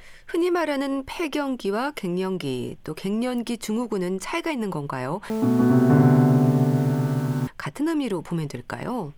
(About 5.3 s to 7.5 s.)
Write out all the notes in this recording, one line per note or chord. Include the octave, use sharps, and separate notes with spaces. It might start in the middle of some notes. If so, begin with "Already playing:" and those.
Already playing: A3
B2
B2
C3
D3
C3